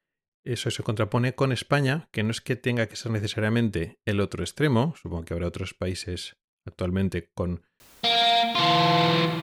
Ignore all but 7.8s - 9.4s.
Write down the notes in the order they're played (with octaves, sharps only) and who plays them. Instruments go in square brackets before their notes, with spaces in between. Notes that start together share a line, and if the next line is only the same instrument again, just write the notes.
[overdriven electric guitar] A#3
E3 F4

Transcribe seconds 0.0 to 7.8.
eso se contrapone con España, que no es que tenga que ser necesariamente el otro extremo, supongo que habrá otros países actualmente con